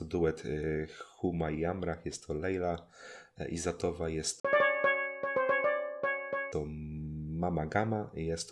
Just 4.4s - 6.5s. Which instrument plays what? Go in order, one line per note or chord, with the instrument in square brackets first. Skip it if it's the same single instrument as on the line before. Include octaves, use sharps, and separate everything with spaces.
[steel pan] C#5
D5
C#5
C#5
C#5
C5
C#5
D5
C#5
C#5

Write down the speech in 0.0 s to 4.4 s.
duet e, Huma i Amrach, jest to Leila Izatowa, jest